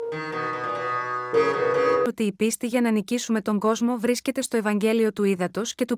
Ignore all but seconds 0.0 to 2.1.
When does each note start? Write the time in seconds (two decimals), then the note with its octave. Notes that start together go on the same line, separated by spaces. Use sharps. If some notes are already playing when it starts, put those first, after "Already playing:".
Already playing: A#4
0.12 D#3
0.32 B2
0.53 B2
0.64 A#2
0.75 B2
1.33 C#3 A#4
1.53 B2
1.60 B4
1.74 C#3
1.87 B4